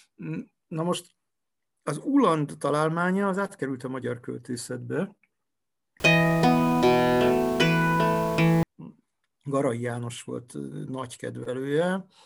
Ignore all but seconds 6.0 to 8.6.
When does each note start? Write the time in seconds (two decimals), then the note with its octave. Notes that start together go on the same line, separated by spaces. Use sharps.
6.04 E3 D#5
6.43 B3
6.83 B2
7.21 A3
7.60 E3 B4
8.00 A3
8.38 E3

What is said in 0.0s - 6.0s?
Na most az Uland találmánya az átkerült a magyar költészetbe.